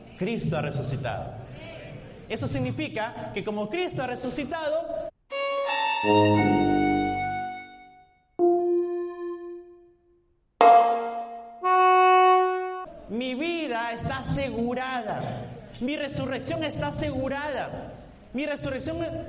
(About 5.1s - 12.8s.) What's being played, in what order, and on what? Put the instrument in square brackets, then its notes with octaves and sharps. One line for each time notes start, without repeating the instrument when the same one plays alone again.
[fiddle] C#5
A5 A#5
[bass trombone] G#2 [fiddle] A#5
[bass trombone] G1 [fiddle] F#5
[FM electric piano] F4
[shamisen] A#3
[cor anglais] F#4